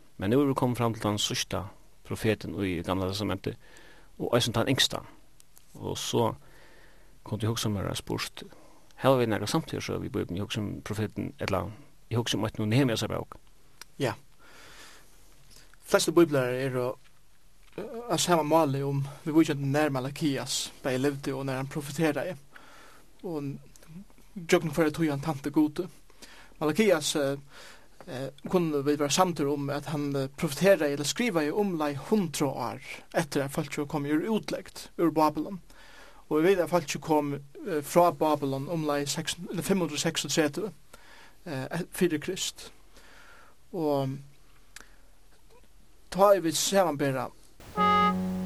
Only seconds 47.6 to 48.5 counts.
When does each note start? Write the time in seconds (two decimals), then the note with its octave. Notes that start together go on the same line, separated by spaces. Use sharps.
47.77 F#2 G#4
48.02 F#2